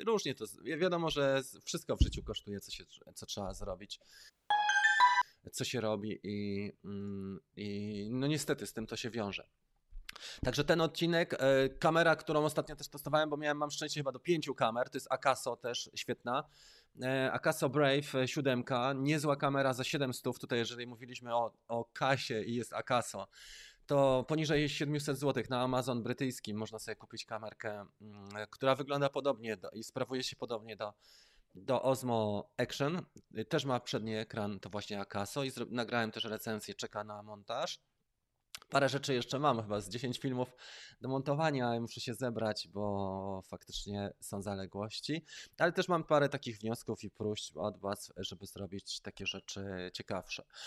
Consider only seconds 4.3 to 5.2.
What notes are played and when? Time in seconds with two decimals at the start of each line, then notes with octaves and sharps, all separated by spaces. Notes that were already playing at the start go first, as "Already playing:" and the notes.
4.50 G#5
4.69 G6
4.84 A6
5.00 B5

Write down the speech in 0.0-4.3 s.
Różnie to. Wiadomo, że wszystko w życiu kosztuje, co, się, co trzeba zrobić,